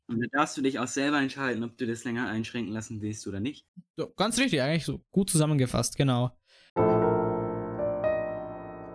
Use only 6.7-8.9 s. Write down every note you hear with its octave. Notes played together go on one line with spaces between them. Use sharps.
A#1 A2 F3 A4
A#4
D5
D#5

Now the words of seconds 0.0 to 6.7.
Und da darfst du dich auch selber entscheiden, ob du das länger einschränken lassen willst oder nicht. So, ganz richtig, eigentlich so gut zusammengefasst, genau.